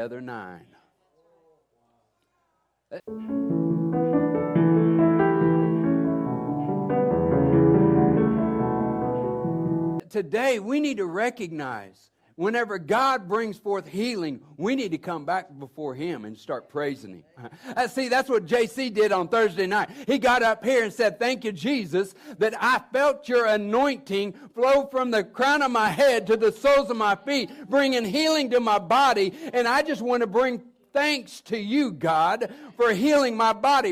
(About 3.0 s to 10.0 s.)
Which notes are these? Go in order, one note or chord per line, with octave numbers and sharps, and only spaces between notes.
A3
C#4
E3
E3
B3
D4
A4
E3
A3
E4
G4
E3
A3
C#4
E4
B2
D3
G3
B3
E2
C#3
E3
G3
D2
A3
E4
B2
B2
B3
F#4
E3
E3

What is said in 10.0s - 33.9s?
today, we need to recognize Whenever God brings forth healing, we need to come back before Him and start praising Him. Uh, see, that's what JC did on Thursday night. He got up here and said, Thank you, Jesus, that I felt your anointing flow from the crown of my head to the soles of my feet, bringing healing to my body. And I just want to bring thanks to you, God, for healing my body